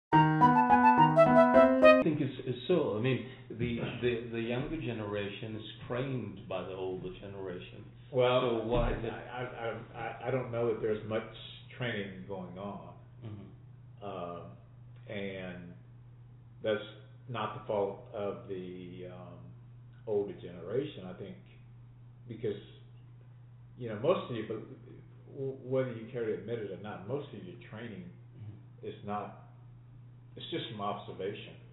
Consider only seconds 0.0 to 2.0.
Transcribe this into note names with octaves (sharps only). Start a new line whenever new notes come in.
D#3 A#5
B3 B5
A5
B3 G#5
A5
D#3 A#5
E5
B3
E5
C4 E5
C4 D#5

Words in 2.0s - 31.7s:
think is, is so? I mean, the, the the younger generation is trained by the older generation. Well, So why I, I, I, I- don't know that there's much training going on, Mm-hmm. um, and that's not the fault of the um, older generation. I think because you know most of you, but whether you care to admit it or not, most of your training Mm-hmm. is not. It's just from observation.